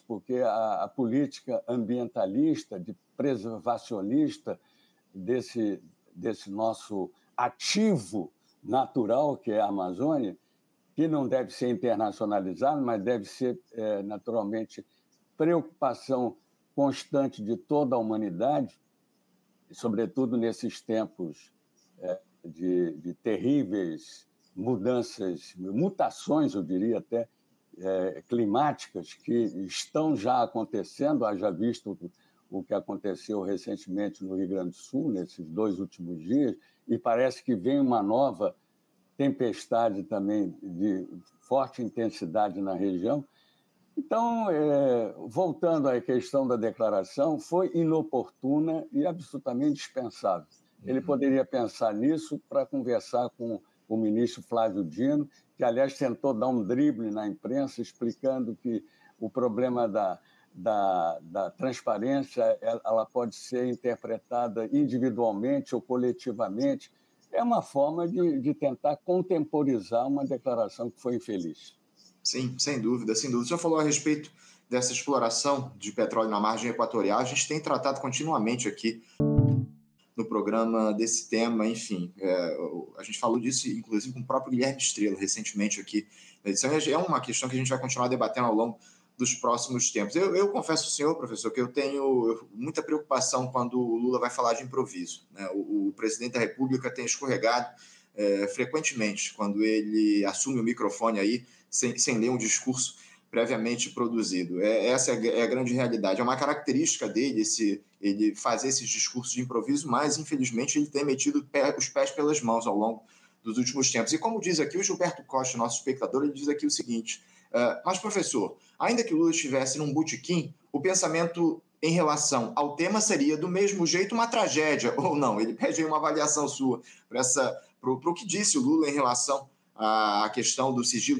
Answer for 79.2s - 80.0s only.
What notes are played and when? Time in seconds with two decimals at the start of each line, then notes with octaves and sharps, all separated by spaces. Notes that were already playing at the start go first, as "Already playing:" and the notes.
Already playing: D3 A3 D4
79.38 A2 C3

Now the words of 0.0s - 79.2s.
porque a, a, política ambientalista, de preservacionista desse, desse nosso ativo natural, que é a Amazônia, que não deve ser internacionalizado, mas deve ser, é, naturalmente, preocupação constante de toda a humanidade, sobretudo nesses tempos é, de, de terríveis mudanças, mutações, eu diria até, é, climáticas que estão já acontecendo, haja visto o que aconteceu recentemente no Rio Grande do Sul, nesses dois últimos dias, e parece que vem uma nova tempestade também de forte intensidade na região. Então, é, voltando à questão da declaração, foi inoportuna e absolutamente dispensável. Ele uhum. poderia pensar nisso para conversar com o ministro Flávio Dino, que, aliás, tentou dar um drible na imprensa explicando que o problema da, da, da transparência ela pode ser interpretada individualmente ou coletivamente. É uma forma de, de tentar contemporizar uma declaração que foi infeliz. Sim, sem dúvida, sem dúvida. O senhor falou a respeito dessa exploração de petróleo na margem equatorial. A gente tem tratado continuamente aqui